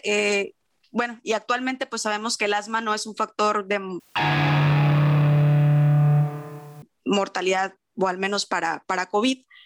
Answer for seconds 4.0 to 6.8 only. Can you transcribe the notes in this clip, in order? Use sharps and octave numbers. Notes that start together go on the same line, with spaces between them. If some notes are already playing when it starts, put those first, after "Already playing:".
D3 D4 E4 F#5 G#5 A#5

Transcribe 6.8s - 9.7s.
mortalidad, o al menos para, para COVID,